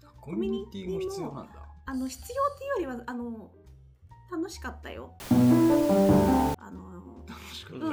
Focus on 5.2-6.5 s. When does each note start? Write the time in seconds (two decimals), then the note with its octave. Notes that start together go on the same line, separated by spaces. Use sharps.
5.31 B2
5.51 E4
5.70 D4
5.89 G3
6.09 D2
6.28 C4